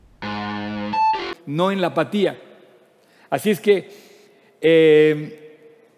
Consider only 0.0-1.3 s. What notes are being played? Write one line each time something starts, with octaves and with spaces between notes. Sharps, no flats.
G#2
A5
F4 G4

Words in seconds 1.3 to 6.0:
no en la apatía. Así es que eh,